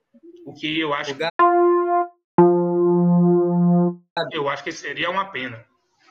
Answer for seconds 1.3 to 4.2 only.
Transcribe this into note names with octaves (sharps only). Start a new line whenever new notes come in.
F4
F3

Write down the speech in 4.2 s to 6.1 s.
eu acho que seria uma pena.